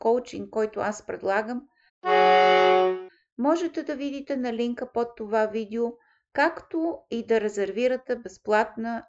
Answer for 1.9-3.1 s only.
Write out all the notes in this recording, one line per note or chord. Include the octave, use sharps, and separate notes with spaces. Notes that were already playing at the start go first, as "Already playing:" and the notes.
F#3 F#4 G#4